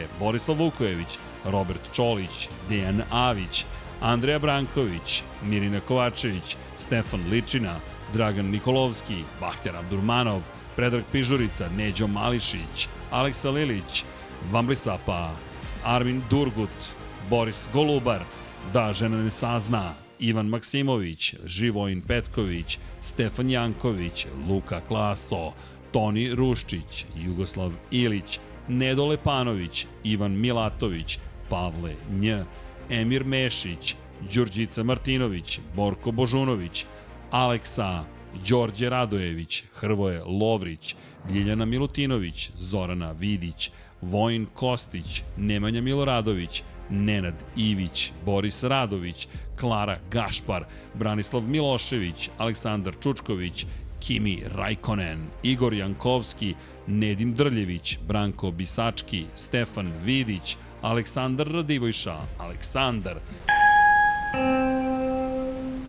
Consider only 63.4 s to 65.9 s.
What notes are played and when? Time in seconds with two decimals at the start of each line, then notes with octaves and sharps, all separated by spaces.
63.49 G#5
64.34 C4